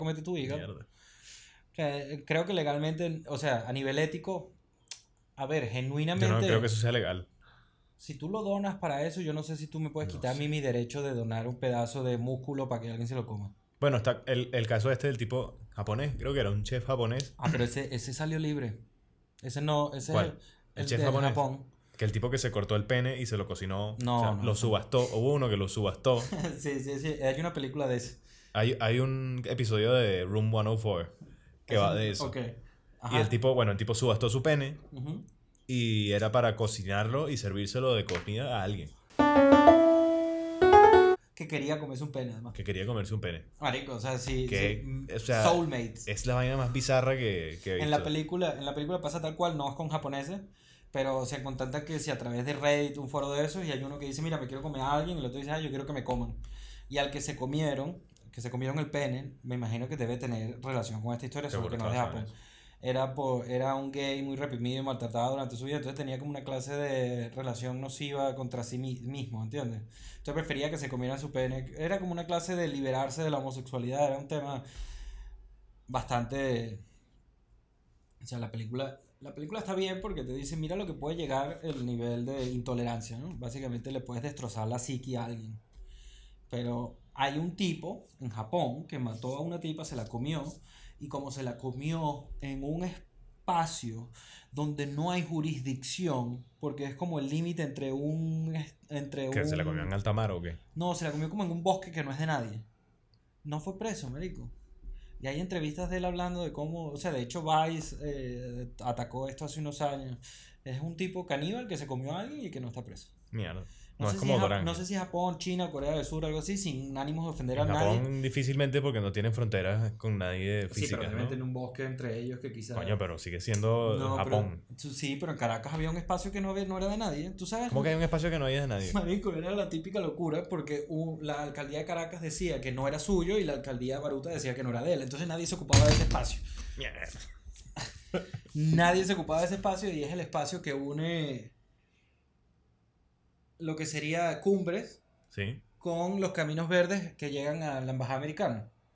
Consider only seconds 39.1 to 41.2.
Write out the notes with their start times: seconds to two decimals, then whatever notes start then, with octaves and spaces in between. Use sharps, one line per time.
39.19 D4
39.36 C#4
39.52 D4
39.67 E4
40.62 F#4
40.73 G#4
40.83 A4
40.93 F#4